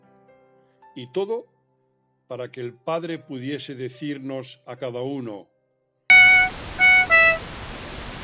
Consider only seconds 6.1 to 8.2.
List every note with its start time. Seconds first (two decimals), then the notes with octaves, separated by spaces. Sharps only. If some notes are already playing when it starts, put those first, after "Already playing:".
Already playing: F#5
6.80 F#5
7.11 E5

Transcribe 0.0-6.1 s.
y todo para que el Padre pudiese decirnos a cada uno,